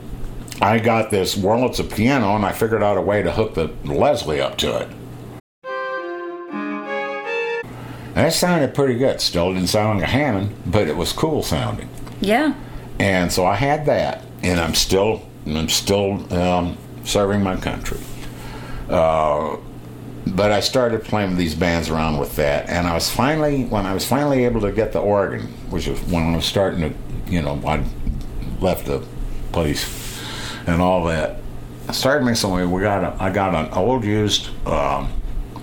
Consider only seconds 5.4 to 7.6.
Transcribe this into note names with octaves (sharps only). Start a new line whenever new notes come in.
G4 C5
F4
G#3 D4
G#4 C#5
A#4 A5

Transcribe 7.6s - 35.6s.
And it sounded pretty good. Still didn't sound like a Hammond, but it was cool sounding. Yeah. And so I had that, and I'm still I'm still um, serving my country. Uh, but I started playing with these bands around with that, and I was finally when I was finally able to get the organ, which was when I was starting to, you know, I left the place and all that. Started some. We got a, I got an old used um,